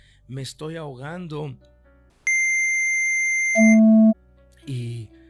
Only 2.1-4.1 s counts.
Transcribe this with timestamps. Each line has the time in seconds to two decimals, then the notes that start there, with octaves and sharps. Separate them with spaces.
2.27 C7
3.57 A3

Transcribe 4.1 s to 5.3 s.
Y